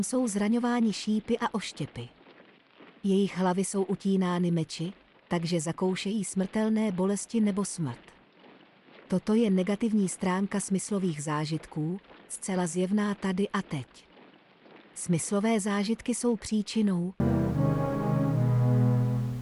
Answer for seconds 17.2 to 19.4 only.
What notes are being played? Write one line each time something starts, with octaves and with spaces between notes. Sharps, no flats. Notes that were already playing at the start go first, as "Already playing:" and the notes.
Already playing: E2 C3 E3 G3 A#3
C3 D#3 G#3 C#4
B2 G#3 B3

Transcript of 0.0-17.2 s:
jsou zraňováni šípy a oštěpy. Jejich hlavy jsou utínány meči, takže zakoušejí smrtelné bolesti nebo smrt. Toto je negativní stránka smyslových zážitků, zcela zjevná tady a teď. Smyslové zážitky jsou příčinou,